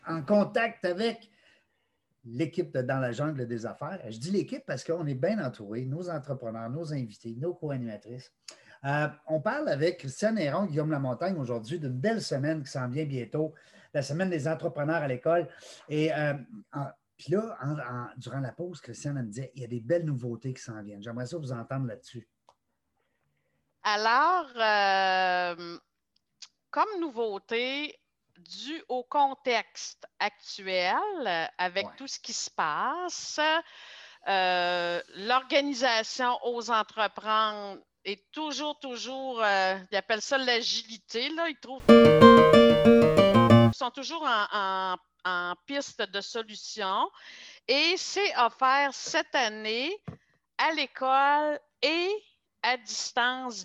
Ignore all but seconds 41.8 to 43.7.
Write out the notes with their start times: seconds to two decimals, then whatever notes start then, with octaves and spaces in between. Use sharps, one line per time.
41.89 A#3 D5
42.05 D#3
42.21 A#3 C5
42.37 D#3
42.53 A#3 D5
42.70 D#3
42.85 A#3
43.02 D#3
43.17 G3 D5
43.34 A#2 C5
43.50 A#2 D5